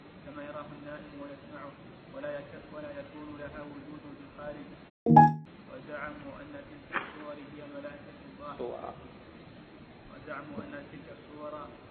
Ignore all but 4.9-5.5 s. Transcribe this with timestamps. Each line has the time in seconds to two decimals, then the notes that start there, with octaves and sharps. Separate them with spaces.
5.06 D#3 A#3
5.16 G#5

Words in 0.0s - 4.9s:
كما يراه النائم ويسمعه. ولا ولا يكون لها وجود في الخارج.